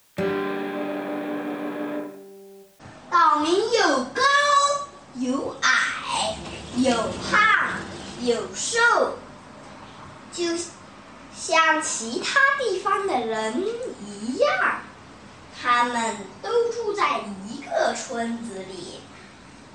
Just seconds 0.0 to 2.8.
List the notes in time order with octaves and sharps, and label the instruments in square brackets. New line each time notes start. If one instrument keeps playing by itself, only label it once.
[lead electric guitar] B1 D3 [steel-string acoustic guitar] G3